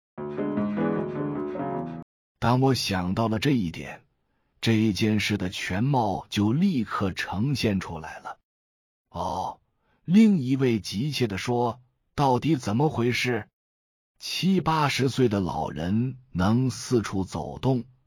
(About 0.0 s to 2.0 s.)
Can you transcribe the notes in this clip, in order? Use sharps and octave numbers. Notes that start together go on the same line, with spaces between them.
D2
D3 G#3
G#2
E3 B3 D4 G#4
D2
D3 G#3
D2
C#3 F#3
E2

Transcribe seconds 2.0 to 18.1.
当我想到了这一点，这一件事的全貌就立刻呈现出来了。哦，另一位急切的说：“到底怎么回事？”七八十岁的老人能四处走动，